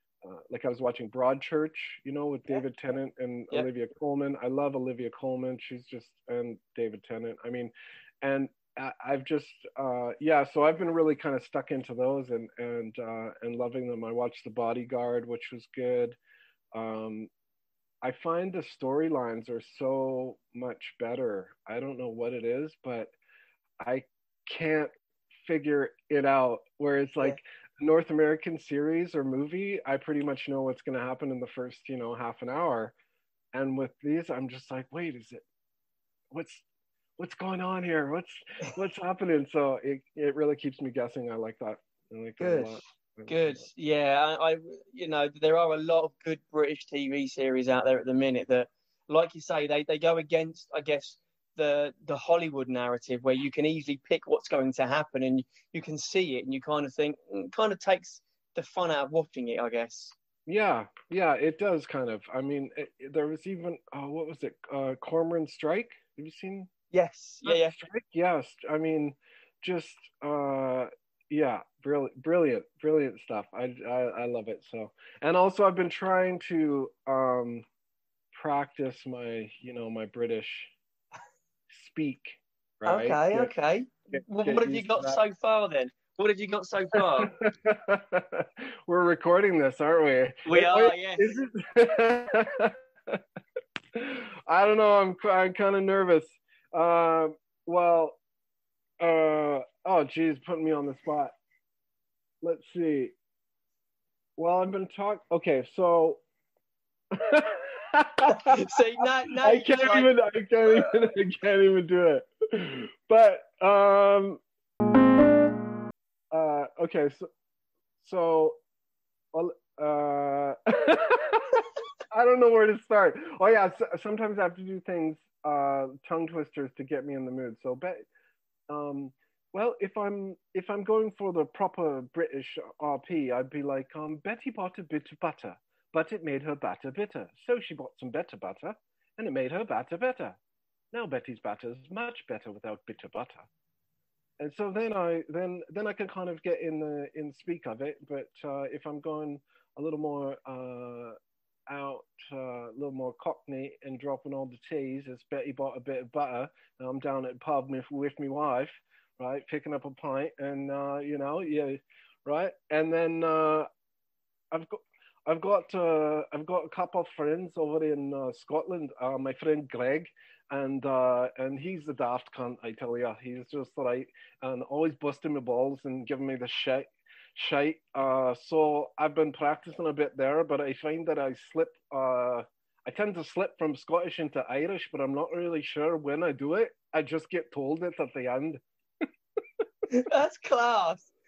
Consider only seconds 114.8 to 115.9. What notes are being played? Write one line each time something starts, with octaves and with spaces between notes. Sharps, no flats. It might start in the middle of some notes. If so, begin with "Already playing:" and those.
Already playing: A#2 G#3
C4
D4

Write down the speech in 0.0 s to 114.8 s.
uh, like I was watching Broadchurch, you know, with Yeah. David Tennant and Yeah. Olivia Colman. I love Olivia Colman. She's just and David Tennant. I mean, and I- I've just uh, yeah. So I've been really kind of stuck into those and and uh, and loving them. I watched The Bodyguard, which was good. Um, I find the storylines are so much better. I don't know what it is, but I can't figure it out. Where it's like North American series or movie, I pretty much know what's going to happen in the first, you know, half an hour. And with these, I'm just like, wait, is it? What's what's going on here? What's what's happening? So it it really keeps me guessing. I like that. I like that Good. lot. Good. Yeah, I, I, you know, there are a lot of good British TV series out there at the minute that, like you say, they, they go against, I guess, the the Hollywood narrative where you can easily pick what's going to happen and you, can see it and you kind of think, it kind of takes the fun out of watching it, I guess. Yeah, yeah, it does kind of. I mean, it, it- there was even oh, what was it? Uh, Cormoran Strike. Have you seen? Yes. Yeah. Yeah. Strike? Yes. I mean, just uh, yeah, brilliant, brilliant, brilliant stuff. I, I I love it so. And also, I've been trying to um practice my you know my British speak. Right. Okay. Get- Okay. get- Well, get what have you got so far then? What have you got so far? We're recording this, aren't we? we are. wait, Yes. it- I don't know. I'm I'm kind of nervous. Um, well, uh, oh, geez, putting me on the spot. Let's see. Well, I've been talking. Okay, so See, now, now I can't like- even. I can't even. I can't even do it. But um,